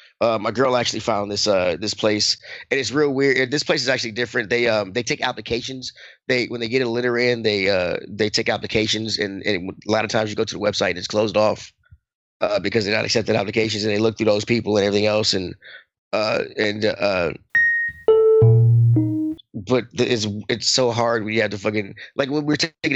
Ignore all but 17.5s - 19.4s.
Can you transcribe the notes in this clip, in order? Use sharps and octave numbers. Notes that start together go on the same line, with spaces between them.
A#6
A4
A#2
D#4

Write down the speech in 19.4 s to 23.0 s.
but the- it's it's so hard when you have to fucking like when we're taking